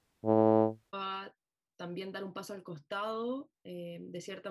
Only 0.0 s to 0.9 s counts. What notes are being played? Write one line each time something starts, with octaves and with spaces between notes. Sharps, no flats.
A2